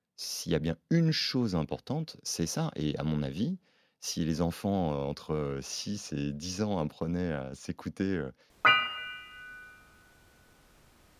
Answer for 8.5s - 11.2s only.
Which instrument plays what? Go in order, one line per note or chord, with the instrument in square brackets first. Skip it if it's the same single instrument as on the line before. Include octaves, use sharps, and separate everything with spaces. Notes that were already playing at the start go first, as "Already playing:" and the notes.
[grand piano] D#6 F#6 B6 D7 F7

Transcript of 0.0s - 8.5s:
s'il y a bien une chose importante, c'est ça. Et à mon avis, si les enfants euh, entre 6 et 10 ans apprenaient à s'écouter, euh,